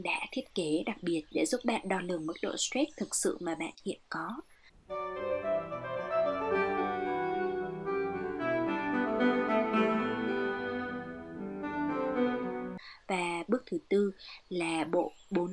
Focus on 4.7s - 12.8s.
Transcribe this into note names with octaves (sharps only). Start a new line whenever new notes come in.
F#3 D5
G2 C5
D5
E3 G3 E5
E5
B2 D5
C5
F#3 D5
E5
F#2 D5
A4
D3 G3 G4
G2 F#4
E3 G3
G2
E3 G3
F#2 G4
D3 G3 F#4
B2 E4
G3 D4
G2 B3
A3
D3 G3 B3
B3
A2 A3
E3 G3 A3
A3
A2 B3
G3
G2
E3 G3
E2
D3 G3
E2 D4
D3 G3 C4
B2 B3
F#3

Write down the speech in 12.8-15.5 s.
Và bước thứ tư là bộ bốn